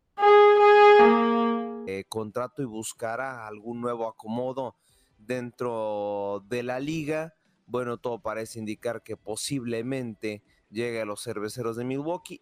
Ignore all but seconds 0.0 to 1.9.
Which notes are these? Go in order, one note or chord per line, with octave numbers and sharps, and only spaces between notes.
G#4
G#4
A#3